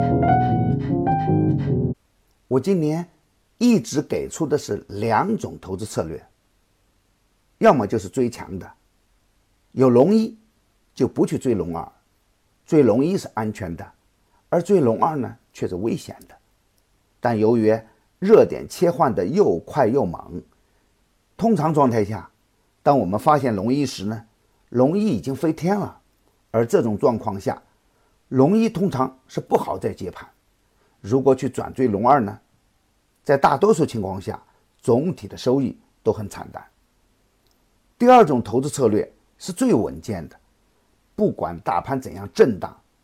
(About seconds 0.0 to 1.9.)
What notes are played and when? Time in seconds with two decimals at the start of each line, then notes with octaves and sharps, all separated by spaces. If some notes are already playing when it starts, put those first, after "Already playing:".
Already playing: E1 F5
0.09 E2 C#3 E3
0.22 F5
0.28 B1 F#5
0.49 A2 E3
0.68 C#2
0.88 C#3 F3
1.07 G#1 G5
1.27 G#2 D#3 F#3
1.47 F#1
1.67 E2 B2 F#3